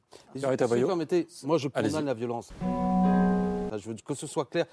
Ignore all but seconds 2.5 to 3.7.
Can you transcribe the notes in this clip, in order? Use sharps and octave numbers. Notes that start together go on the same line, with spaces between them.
F#3 B3
C4 G#4 D#5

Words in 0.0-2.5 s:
Si vous permettez, moi je condamne la violence.